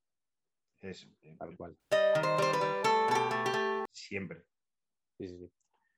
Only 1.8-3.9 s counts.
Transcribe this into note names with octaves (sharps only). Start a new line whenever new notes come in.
G3 D#5
D#3
C5
G3 C5
B4
G3
A3 A4
B2 A4
G4
A3
G4
A3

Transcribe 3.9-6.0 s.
siempre. Sí, sí, sí.